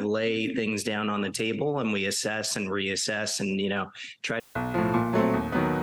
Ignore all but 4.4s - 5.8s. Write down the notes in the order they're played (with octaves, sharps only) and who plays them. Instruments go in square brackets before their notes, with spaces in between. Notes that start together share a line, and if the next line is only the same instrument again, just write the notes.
[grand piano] B1
A2 F3
A#2
F#3 A3 C4
D#2
D#3 F#3 B3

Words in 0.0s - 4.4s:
lay things down on the table and we assess and reassess, and you know, try